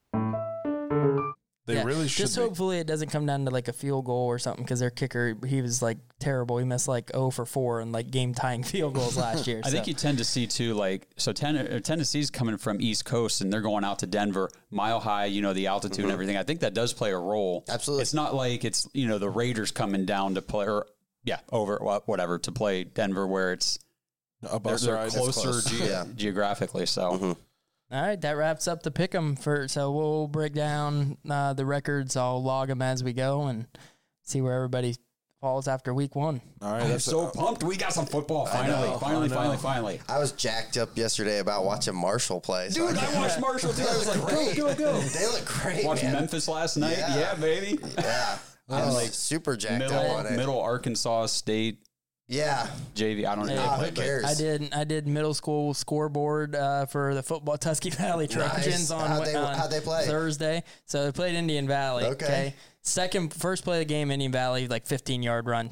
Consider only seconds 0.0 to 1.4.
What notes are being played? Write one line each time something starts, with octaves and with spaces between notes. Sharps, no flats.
A2
E5
D4
D3
C#3
D6